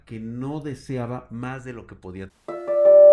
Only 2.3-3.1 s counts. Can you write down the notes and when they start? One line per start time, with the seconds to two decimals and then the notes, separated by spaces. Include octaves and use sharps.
2.48 F4 E5
2.67 D5
2.85 G3 D5